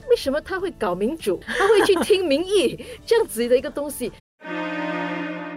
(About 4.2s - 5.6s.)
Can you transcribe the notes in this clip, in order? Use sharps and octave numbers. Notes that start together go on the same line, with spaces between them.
F3 D4 D#4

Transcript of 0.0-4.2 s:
为什么他会搞民主？他会去听民意 这样子的一个东西？